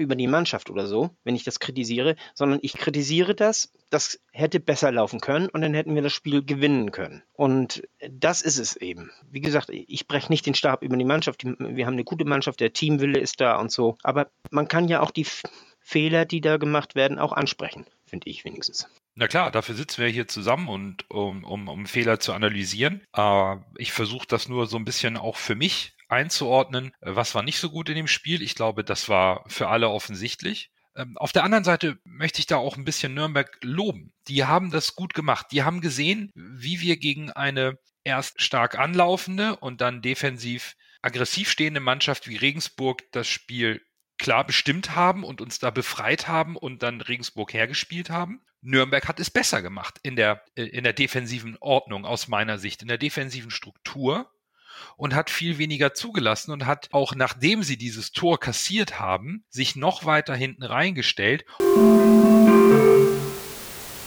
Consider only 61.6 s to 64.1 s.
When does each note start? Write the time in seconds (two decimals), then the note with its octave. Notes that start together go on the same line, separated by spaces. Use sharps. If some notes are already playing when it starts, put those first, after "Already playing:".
Already playing: F4 G4
61.76 A3
62.00 A3
62.23 A3
62.47 A3 F4 G4
62.71 C#3 G4 A4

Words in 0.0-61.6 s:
über die Mannschaft oder so, wenn ich das kritisiere, sondern ich kritisiere das, das hätte besser laufen können und dann hätten wir das Spiel gewinnen können. Und das ist es eben. Wie gesagt, ich breche nicht den Stab über die Mannschaft. Wir haben eine gute Mannschaft, der Teamwille ist da und so. Aber man kann ja auch die Fehler, die da gemacht werden, auch ansprechen, finde ich wenigstens. Na klar, dafür sitzen wir hier zusammen und um, um, um Fehler zu analysieren. Äh, ich versuche das nur so ein bisschen auch für mich einzuordnen. Was war nicht so gut in dem Spiel? Ich glaube, das war für alle offensichtlich. Ähm, auf der anderen Seite möchte ich da auch ein bisschen Nürnberg loben. Die haben das gut gemacht. Die haben gesehen, wie wir gegen eine erst stark anlaufende und dann defensiv aggressiv stehende Mannschaft wie Regensburg das Spiel klar bestimmt haben und uns da befreit haben und dann Regensburg hergespielt haben. Nürnberg hat es besser gemacht in der, äh, in der defensiven Ordnung aus meiner Sicht, in der defensiven Struktur und hat viel weniger zugelassen und hat auch nachdem sie dieses Tor kassiert haben, sich noch weiter hinten reingestellt,